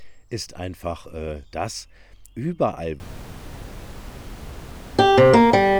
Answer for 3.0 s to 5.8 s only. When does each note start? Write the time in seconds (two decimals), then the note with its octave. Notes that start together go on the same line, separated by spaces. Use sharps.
4.99 G4
5.17 C3
5.33 A#3
5.53 G3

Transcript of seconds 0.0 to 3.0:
ist einfach äh, das, überall